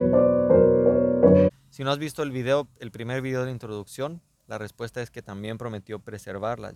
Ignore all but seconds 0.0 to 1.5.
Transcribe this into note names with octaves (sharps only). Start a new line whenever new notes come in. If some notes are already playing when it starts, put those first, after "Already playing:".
Already playing: E2 B2 F#3 B4 C#5
C5 D5
E2 B2 F#3 A#4 C5
B4 C#5
F#2 D3 F#3 B4 C#5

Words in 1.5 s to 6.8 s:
si no has visto el video, el primer video de introducción, la respuesta es que también prometió preservarlas.